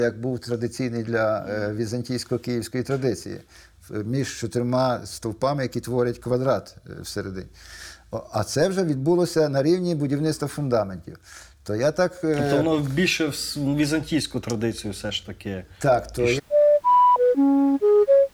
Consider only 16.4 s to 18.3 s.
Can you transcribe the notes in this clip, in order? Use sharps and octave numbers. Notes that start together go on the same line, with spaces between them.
D5
B5
B4
C#4
G#4
C#5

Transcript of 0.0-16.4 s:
як був традиційний для е, візантійсько-київської традиції. Між чотирма стовпами, які творять квадрат е, всередині. А це вже відбулося на рівні будівництва фундаментів. То я так. е, Тобто воно більше в візантійську традицію все ж таки. Так, то пішло.